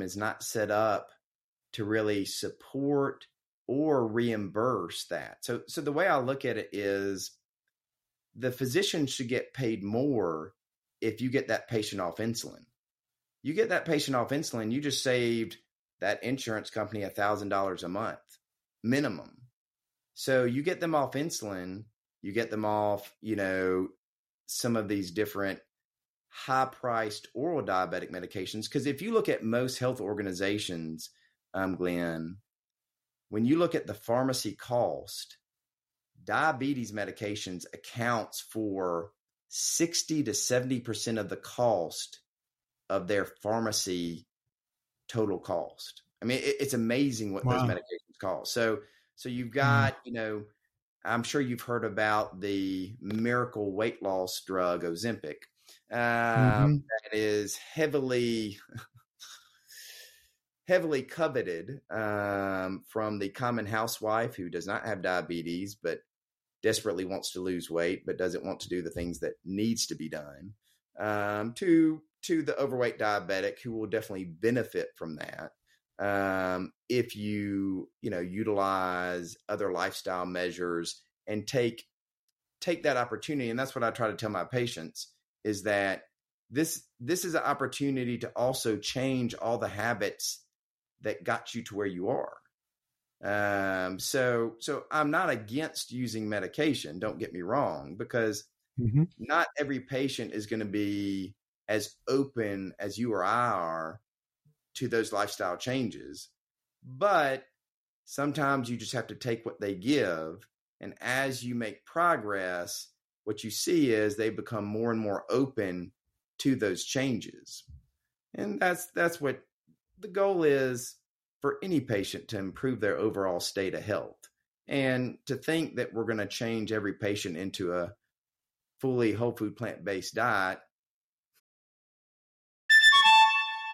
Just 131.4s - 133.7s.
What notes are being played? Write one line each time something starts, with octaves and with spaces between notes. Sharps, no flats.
A6
A6
C#6
A5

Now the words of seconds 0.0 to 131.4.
is not set up to really support or reimburse that. So, so the way I look at it is the physician should get paid more if you get that patient off insulin. You get that patient off insulin, you just saved that insurance company $1,000 a month minimum. So you get them off insulin, you get them off, you know, some of these different high priced oral diabetic medications. Because if you look at most health organizations, um, Glenn, when you look at the pharmacy cost, diabetes medications accounts for 60 to 70% of the cost of their pharmacy total cost. I mean, it, it's amazing what wow. those medications cost. So, so you've hmm. got, you know, I'm sure you've heard about the miracle weight loss drug Ozempic. Um, mm-hmm. that is heavily, heavily coveted um, from the common housewife who does not have diabetes but desperately wants to lose weight but doesn't want to do the things that needs to be done um, to to the overweight diabetic who will definitely benefit from that. Um, if you you know utilize other lifestyle measures and take take that opportunity and that's what i try to tell my patients is that this this is an opportunity to also change all the habits that got you to where you are um, so so i'm not against using medication don't get me wrong because mm-hmm. not every patient is going to be as open as you or I are to those lifestyle changes. But sometimes you just have to take what they give. And as you make progress, what you see is they become more and more open to those changes. And that's that's what the goal is for any patient to improve their overall state of health. And to think that we're going to change every patient into a fully whole food plant based diet